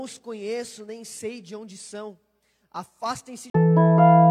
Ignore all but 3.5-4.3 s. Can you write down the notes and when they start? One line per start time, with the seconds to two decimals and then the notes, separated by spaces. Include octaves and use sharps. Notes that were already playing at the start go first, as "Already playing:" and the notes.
3.54 E3 A4
3.76 E4
3.98 F5